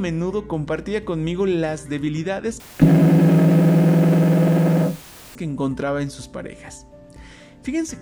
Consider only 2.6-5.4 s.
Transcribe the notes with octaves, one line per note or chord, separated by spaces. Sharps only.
D#3 E3 F#3 C#4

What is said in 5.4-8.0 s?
que encontraba en sus parejas. Fíjense